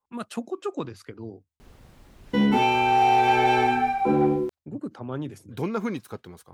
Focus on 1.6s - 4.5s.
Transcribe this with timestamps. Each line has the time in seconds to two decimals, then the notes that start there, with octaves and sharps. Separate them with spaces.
2.33 C#2 B4
2.52 B2 A4 G5
3.01 F#5
4.05 D2 F#4 B4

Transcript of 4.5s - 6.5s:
ごくたまにですね。どんな風に使ってますか？